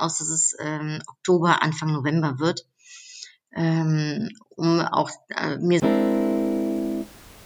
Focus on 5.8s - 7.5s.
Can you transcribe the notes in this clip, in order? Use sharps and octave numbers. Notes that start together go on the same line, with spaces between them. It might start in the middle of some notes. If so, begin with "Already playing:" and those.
G#3 C4 D4 E4 A#4